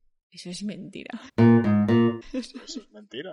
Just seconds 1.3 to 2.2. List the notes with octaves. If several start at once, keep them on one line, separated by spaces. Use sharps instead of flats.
A#2
G#2
A#2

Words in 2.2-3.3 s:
Eso es mentira.